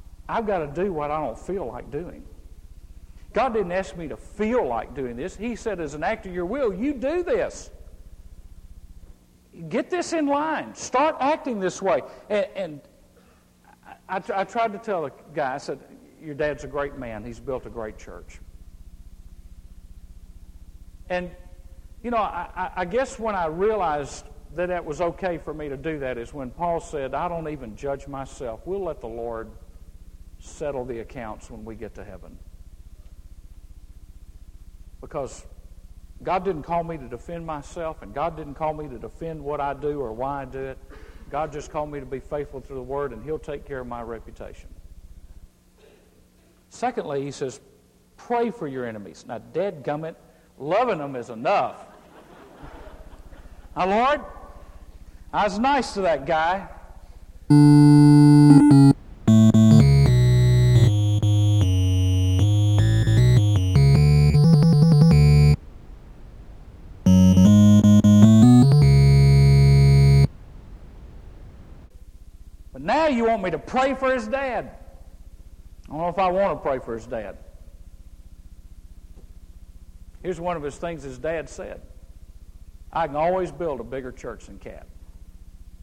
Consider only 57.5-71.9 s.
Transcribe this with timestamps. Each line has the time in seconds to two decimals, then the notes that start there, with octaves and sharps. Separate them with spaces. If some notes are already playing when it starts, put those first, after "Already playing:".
Already playing: D3 D4
58.50 C#4
58.61 D4
58.71 C#3 C#4
59.28 A2 A3
59.54 A2 A3
59.71 D3
59.80 C#2 C#3
60.06 B1 B2
60.75 A2
60.84 G#2
61.23 G#2
61.61 F#2
62.39 G#2
62.78 A1 A2
63.07 A2
63.17 B1 B2
63.37 G#2
63.56 F#2
63.75 C#2 C#3
63.95 D2 D3
64.34 D3
64.44 E3
64.53 D3
64.63 E3
64.73 D3
64.82 E3
64.92 D3
65.01 E3
65.11 D2 D3
67.06 F#2 F#3
67.37 F#3
67.45 G#2 G#3
67.84 G#2 G#3
68.03 G#2 G#3
68.22 A2 A3
68.42 B2 B3
68.62 C#3
68.72 D3
68.82 C#2 C#3